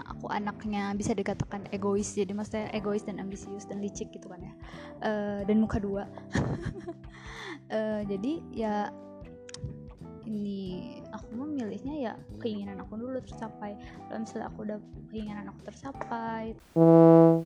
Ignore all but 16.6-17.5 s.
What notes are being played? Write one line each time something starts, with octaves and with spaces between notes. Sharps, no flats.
E3